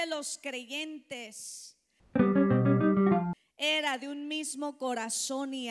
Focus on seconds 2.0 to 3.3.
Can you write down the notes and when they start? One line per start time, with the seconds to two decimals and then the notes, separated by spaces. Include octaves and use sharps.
2.16 C4
2.19 G3 B3
2.35 G3 C#4
2.50 B2 C4
2.65 G3 C#4
2.80 G3 D#4
2.97 G3
3.07 F#4
3.11 F3 F4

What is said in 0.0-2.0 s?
los creyentes